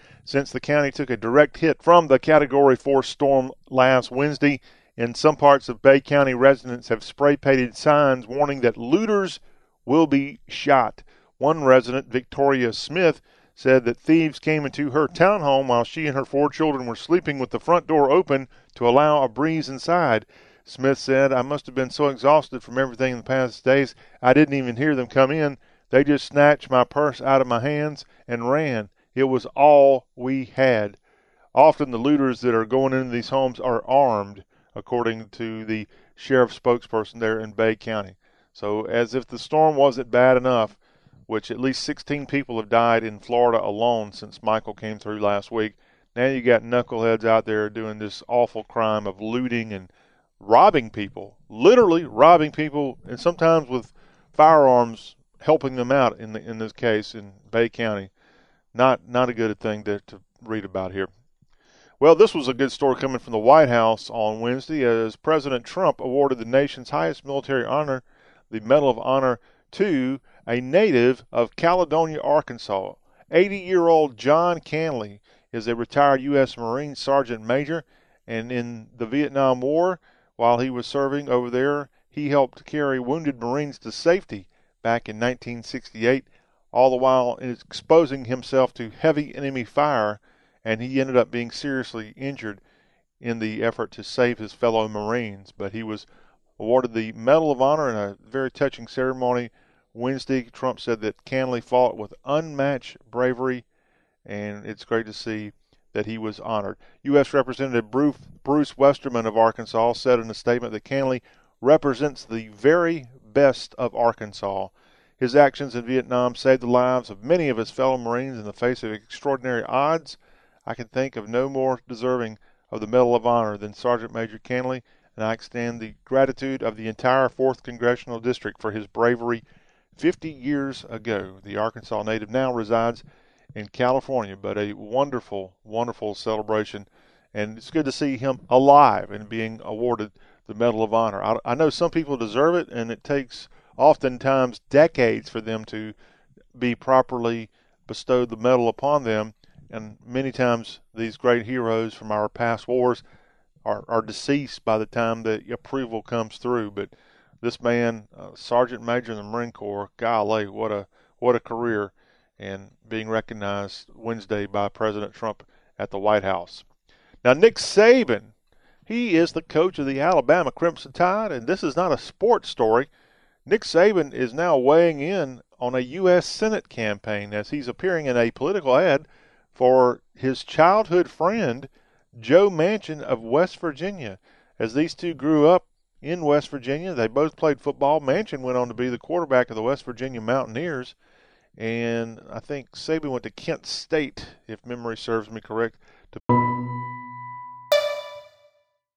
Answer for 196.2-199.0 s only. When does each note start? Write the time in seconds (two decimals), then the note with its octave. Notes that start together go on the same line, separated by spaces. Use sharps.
196.29 B2 B5
197.72 D5